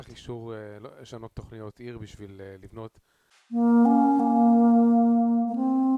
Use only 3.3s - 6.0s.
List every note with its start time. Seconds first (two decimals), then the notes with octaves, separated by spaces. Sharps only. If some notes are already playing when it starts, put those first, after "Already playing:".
3.51 A#3
3.85 C#4
4.19 A#3
5.48 A#3
5.55 C4